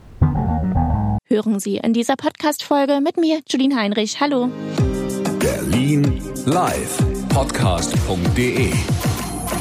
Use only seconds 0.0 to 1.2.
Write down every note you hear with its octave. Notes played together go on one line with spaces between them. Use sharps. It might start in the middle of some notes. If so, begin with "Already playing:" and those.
E2 D3 D#3 B3
F#1 C3 F#3 A3
D#2 A#3
G2 F#3
E1 D#2 B3
B1 G#2